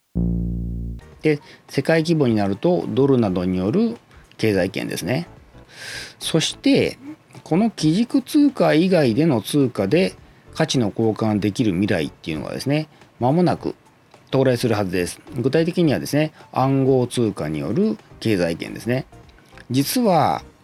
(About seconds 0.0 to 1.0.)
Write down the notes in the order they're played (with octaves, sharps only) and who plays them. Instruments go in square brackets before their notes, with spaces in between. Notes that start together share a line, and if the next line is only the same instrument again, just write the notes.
[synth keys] A#1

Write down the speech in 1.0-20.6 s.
で、世界規模になるとドルなどによる経済圏ですね。そして、この基軸通貨以外での通貨で価値の交換できる未来っていうのがですね、間もなく到来するはずです。具体的にはですね、暗号通貨による経済圏ですね。実は